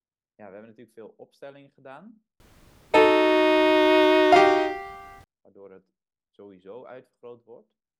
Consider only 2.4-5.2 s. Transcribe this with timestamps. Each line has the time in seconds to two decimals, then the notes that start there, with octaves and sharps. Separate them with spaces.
2.94 D#4 F#4 A4
4.32 G4 F5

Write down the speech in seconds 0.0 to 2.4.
ja, we hebben natuurlijk veel opstellingen gedaan,